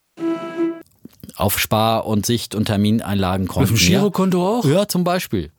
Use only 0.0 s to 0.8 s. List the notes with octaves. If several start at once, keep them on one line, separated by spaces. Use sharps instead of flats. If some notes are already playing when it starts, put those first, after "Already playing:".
E4